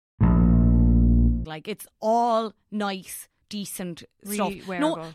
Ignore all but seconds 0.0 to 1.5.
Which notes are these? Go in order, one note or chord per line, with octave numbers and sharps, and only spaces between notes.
A#1 A2